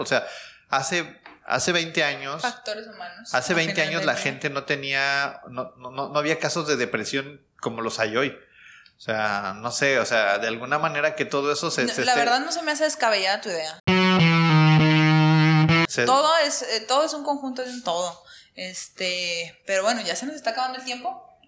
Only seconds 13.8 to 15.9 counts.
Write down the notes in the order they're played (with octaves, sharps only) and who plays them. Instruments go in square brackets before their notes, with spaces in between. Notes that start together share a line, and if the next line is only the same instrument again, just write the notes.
[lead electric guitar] F#3
E3
D#3
D#3
E3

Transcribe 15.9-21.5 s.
Se- Todo es eh, todo es un conjunto de un todo. Este, pero bueno, ya se nos está acabando el tiempo.